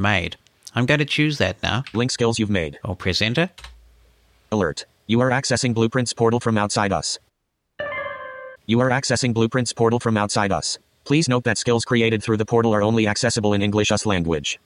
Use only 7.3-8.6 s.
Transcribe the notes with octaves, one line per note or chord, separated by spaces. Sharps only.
D5
D6
C6
C#5
C5